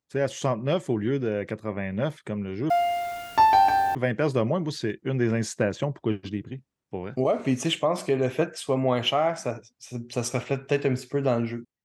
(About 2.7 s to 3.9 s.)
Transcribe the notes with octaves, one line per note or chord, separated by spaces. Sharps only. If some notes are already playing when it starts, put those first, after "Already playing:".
Already playing: F5
A5
G5
G5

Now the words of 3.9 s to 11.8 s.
20 pièces de moins, moi, c'est une des incitations pourquoi je l'ai pris. Pour vrai. Ouais, puis tu sais, je pense que le fait qu'il soit moins cher, ça, ça, ça se reflète peut-être un petit peu dans le jeu.